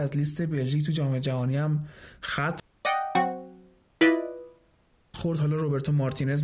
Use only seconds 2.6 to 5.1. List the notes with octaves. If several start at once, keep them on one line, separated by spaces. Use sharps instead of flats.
D5 D#5 F#5 G5
F#3 C4 F#4
E4 F4 B4 D5 D#5